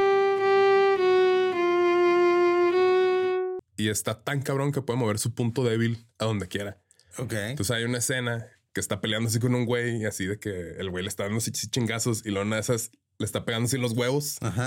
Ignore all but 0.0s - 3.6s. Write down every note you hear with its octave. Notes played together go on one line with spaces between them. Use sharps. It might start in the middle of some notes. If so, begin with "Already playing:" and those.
Already playing: G4
G4
F#4
F4
F#4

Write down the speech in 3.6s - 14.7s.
y está tan cabrón que puede mover su punto débil a donde quiera. Ok. Entonces hay una escena que está peleando así con un güey y así de que el güey le está dando así chingazos y luego una de esas le está pegando así los huevos